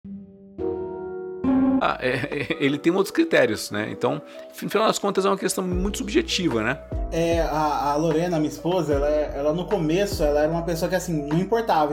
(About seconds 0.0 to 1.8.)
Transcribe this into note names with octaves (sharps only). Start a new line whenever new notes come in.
G3
E4 F#4 A#4
C4 C#4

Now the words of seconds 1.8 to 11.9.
é, ele tem outros critérios, né? Então, no final das contas, é uma questão muito subjetiva, né? É, a, a Lorena, minha esposa, ela, ela no começo, ela era uma pessoa que assim, não importava.